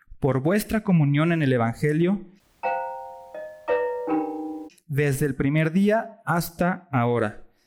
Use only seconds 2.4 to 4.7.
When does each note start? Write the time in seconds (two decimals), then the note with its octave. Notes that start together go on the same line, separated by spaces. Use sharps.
2.63 C5 F5 G5 A#5
3.34 D#5
3.68 B4 C#5 D5 E5 A#5 D6
4.07 D4 D#4 G4 A#4 G5 B5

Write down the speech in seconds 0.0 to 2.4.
por vuestra comunión en el Evangelio,